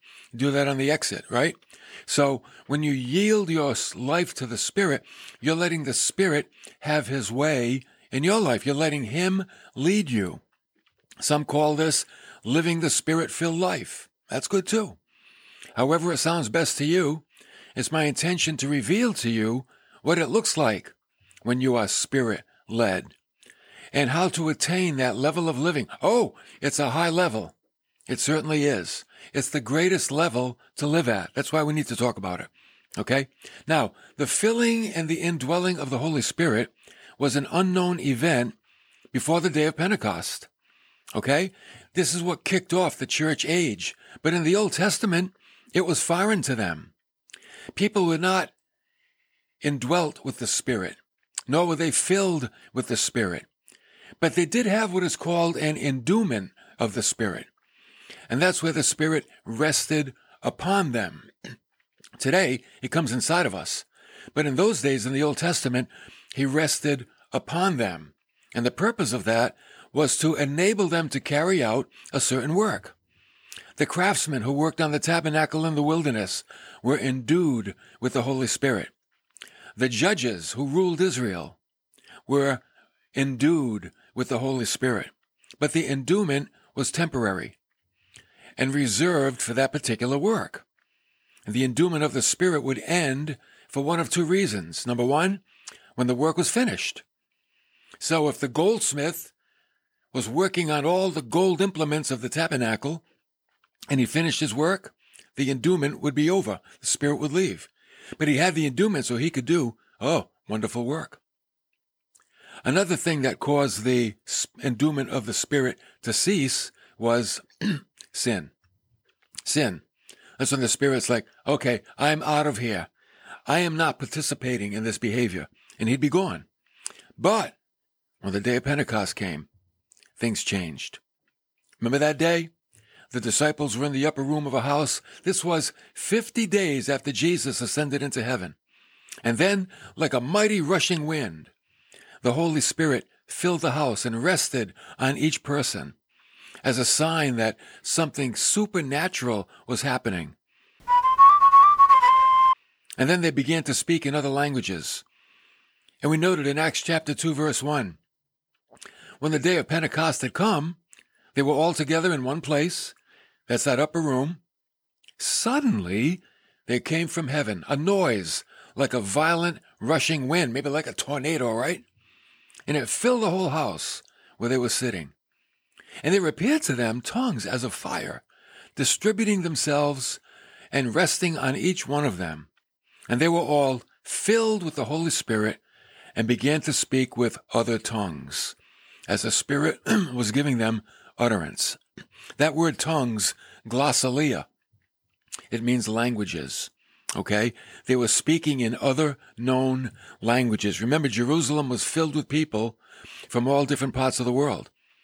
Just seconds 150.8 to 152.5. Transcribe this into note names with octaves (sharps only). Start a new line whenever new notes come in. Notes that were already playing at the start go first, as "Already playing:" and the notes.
B5
C6
C#6
D6
C#6
C#6
D6
C#6
C#6
C6
B5
C6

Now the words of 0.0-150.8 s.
Do that on the exit, right? So when you yield your life to the Spirit, you're letting the Spirit have his way in your life. You're letting him lead you. Some call this living the spirit filled life. That's good too. However it sounds best to you, it's my intention to reveal to you what it looks like when you are spirit led and how to attain that level of living. Oh, it's a high level. It certainly is. It's the greatest level to live at. That's why we need to talk about it. Okay. Now, the filling and the indwelling of the Holy Spirit was an unknown event before the day of Pentecost. Okay? This is what kicked off the church age. But in the Old Testament, it was foreign to them. People were not indwelt with the Spirit, nor were they filled with the Spirit. But they did have what is called an endowment of the Spirit. And that's where the Spirit rested upon them. Today, He comes inside of us. But in those days in the Old Testament, He rested upon them. And the purpose of that was to enable them to carry out a certain work. The craftsmen who worked on the tabernacle in the wilderness were endued with the Holy Spirit. The judges who ruled Israel were endued with the Holy Spirit. But the endowment was temporary and reserved for that particular work. The endowment of the Spirit would end for one of two reasons. Number one, when the work was finished. So if the goldsmith was working on all the gold implements of the tabernacle, and he finished his work, the endowment would be over. The Spirit would leave. but he had the endowment so he could do, oh, wonderful work. Another thing that caused the endowment of the Spirit to cease was sin. Sin. That's when the Spirit's like, okay, I'm out of here. I am not participating in this behavior. And he'd be gone. But when the day of Pentecost came, things changed. Remember that day? The disciples were in the upper room of a house. This was 50 days after Jesus ascended into heaven. And then, like a mighty rushing wind, the Holy Spirit filled the house and rested on each person as a sign that something supernatural was happening.